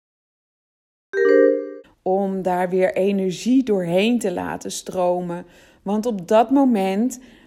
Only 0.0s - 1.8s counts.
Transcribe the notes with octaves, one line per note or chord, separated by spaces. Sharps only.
D4 G4 G#4 A#4 C5